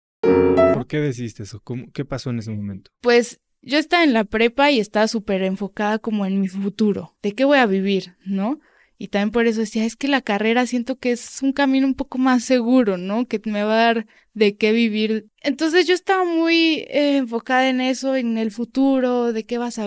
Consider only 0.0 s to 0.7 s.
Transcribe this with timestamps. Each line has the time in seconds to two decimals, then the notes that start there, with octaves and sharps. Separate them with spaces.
0.23 F2 C#3 F#3 A#4
0.57 E5